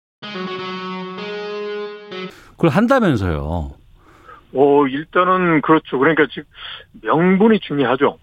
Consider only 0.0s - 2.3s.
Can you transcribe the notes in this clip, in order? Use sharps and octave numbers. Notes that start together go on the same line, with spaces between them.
G#3
F#3
F#3
F#3
G#3
F#3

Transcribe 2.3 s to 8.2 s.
그걸 한다면서요. 어 일단은 그렇죠. 그러니까 즉 명분이 중요하죠.